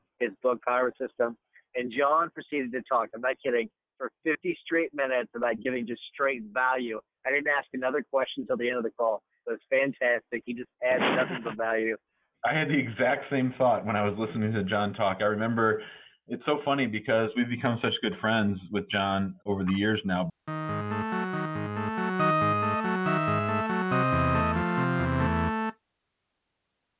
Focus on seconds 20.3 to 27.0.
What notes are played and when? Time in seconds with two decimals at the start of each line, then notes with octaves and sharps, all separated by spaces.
20.48 D#3
20.69 G#2
20.91 A3
21.12 F#3
21.33 D#3
21.55 G#2
21.76 A3
21.97 F#3
22.19 D#3 D#5
22.41 G#2
22.62 A3
22.84 F#3
23.06 D#3 E5
23.27 G#2
23.48 A3
23.69 F#3
23.91 C3 D#5
24.12 E2
24.34 A3
24.56 F3
24.77 C3
24.99 E2
25.20 A3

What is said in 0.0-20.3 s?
his book, Power System. And John proceeded to talk. I'm not kidding for 50 straight minutes about giving just straight value. I didn't ask another question until the end of the call. It was fantastic. He just adds nothing but value. I had the exact same thought when I was listening to John talk. I remember it's so funny because we've become such good friends with John over the years now.